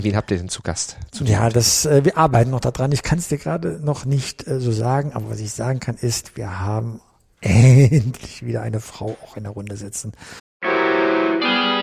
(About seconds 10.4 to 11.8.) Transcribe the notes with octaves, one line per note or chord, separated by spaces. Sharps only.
E3 F#3 E4 G4 A#4 C5 C#5
B3 G#4 D5 G5 F6